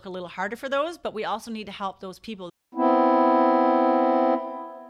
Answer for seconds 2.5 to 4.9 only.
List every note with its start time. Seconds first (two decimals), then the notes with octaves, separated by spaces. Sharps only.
2.75 B3 C4 E4